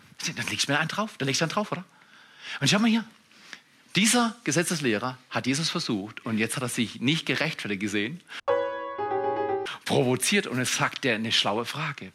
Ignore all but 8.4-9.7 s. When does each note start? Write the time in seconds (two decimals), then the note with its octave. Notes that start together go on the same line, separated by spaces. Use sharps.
8.48 B4 C#5
8.98 G#4
9.11 G4
9.24 G#4
9.36 G#4
9.49 G4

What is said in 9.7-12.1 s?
provoziert und es sagt er eine schlaue Frage.